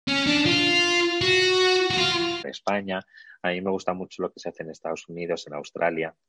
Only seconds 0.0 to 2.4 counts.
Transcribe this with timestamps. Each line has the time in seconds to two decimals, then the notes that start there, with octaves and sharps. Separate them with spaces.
0.08 C#4
0.27 D4
0.46 F4
1.22 F#4
1.90 F#4
1.98 F4